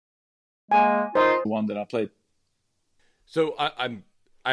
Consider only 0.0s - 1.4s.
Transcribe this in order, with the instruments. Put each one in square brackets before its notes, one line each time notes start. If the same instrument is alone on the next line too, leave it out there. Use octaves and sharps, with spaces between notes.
[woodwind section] G#3 A#3 [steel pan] G#5
[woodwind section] D#3 D#4 F4 [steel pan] C5 D#5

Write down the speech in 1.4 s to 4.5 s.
one that I played. So I, I'm I